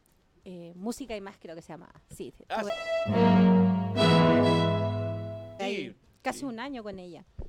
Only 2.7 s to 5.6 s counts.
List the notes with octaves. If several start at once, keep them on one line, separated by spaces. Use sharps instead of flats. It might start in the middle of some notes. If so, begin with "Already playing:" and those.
Already playing: E5
G#2 F#3 A#3
G#2 E3 G#3 B3 E5
E5